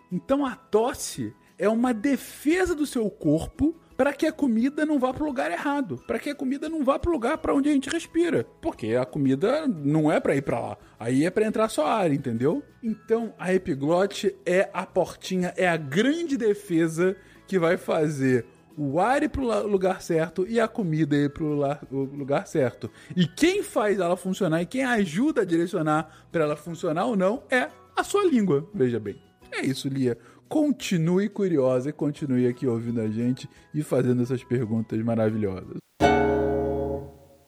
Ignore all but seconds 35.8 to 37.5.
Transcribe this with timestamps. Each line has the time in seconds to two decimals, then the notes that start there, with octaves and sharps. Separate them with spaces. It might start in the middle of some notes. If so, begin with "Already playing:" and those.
36.00 D#2 C#3 D#4 A4 D5 F#5